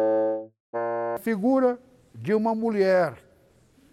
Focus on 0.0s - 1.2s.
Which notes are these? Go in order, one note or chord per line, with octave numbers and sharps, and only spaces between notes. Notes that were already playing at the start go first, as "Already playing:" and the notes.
Already playing: A2
A#2